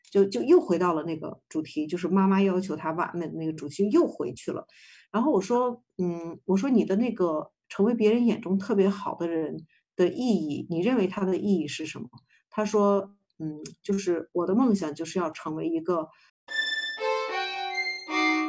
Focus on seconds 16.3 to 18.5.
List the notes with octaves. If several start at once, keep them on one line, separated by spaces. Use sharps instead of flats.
A6
A4 C5
F#4 G5
C7
D#4 F#4 D6 C7